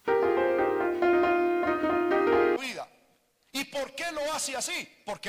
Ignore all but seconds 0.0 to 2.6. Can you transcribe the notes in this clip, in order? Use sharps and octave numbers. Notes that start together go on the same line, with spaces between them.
G4 A#4
F4 G#4
G#4 C5
D#4 G4
F4
F4
D#4
F4
F4
D#4
D#4
F4
D#4 G4
A#4
F4 G#4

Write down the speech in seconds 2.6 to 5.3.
vida. ¿Y por qué lo hace así? Porque